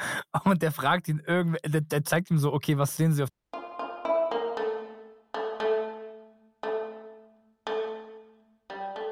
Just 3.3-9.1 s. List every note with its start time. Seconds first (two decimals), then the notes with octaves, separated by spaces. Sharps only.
3.53 F4
3.79 F4
4.05 E4
4.31 A#3
4.57 A3
5.34 A3
5.60 A3
6.63 A3
7.67 A3
8.70 G3
8.96 A3